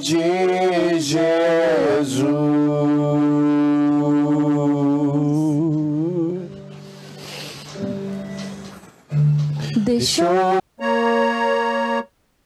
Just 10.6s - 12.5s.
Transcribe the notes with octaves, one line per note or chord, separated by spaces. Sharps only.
A#3 C#5 A#5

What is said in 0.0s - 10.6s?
de Jesus. Deixou